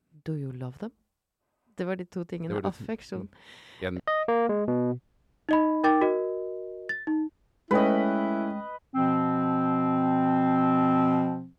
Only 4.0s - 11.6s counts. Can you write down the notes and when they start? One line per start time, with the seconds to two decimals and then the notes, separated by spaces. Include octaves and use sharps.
4.07 D#5
4.28 A#3
4.49 G#3
4.68 B2
5.49 D#4 D#5 B5
5.84 D#4 A#4 G5 D6 G6 A6
6.01 F#4 A#4 D#5
6.89 A6
7.07 D#4
7.71 G#3 A3 C#4 E4 B4 D#5 G5
8.95 B2 F3 C4